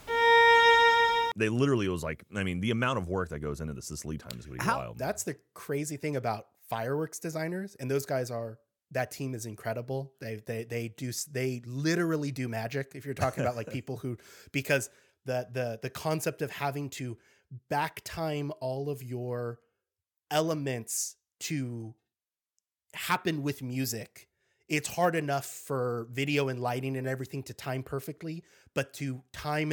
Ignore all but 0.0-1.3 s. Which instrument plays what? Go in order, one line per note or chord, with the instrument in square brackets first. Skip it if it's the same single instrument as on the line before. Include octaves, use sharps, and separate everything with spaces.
[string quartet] A#4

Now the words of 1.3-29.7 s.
they literally was like, I mean, the amount of work that goes into this, this lead time is going to be How- wild. That's the crazy thing about fireworks designers, and those guys are that team is incredible. They they they do they literally do magic. If you're talking about like people who because the the the concept of having to back time all of your elements to happen with music. It's hard enough for video and lighting and everything to time perfectly, but to time